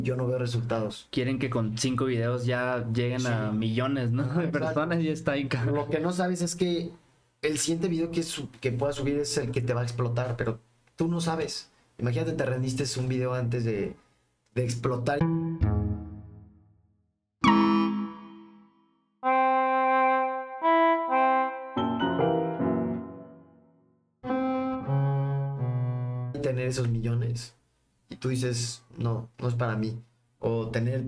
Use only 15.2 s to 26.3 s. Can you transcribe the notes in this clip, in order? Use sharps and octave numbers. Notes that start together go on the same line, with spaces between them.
E3
E2 G#2
E3 G#3 C4 A#5 C#6
C4
E4
C4
F#2 A#2 A5 E6 G7
F#2 F3 A#5 F#6 F#7
E3 G4 A#4 F5 A#5
F#2 A#2 E3 F#3
C4
C#3
B2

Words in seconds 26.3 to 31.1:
y tener esos millones. Y tú dices, no, no es para mí. O tener